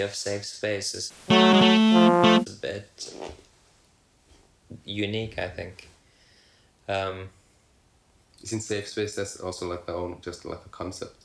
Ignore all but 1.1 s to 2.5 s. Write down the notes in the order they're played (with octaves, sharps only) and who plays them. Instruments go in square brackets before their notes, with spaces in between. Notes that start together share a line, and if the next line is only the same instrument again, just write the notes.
[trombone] F#3 [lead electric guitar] A3
[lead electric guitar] G#3
A3
[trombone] F3
[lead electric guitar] A3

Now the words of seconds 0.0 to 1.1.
of safe space is